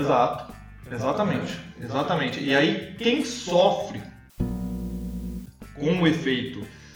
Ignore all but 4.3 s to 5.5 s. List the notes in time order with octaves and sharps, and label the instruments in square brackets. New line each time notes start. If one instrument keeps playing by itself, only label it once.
[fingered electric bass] A#1 A#2 F#3 B3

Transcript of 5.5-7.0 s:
com o efeito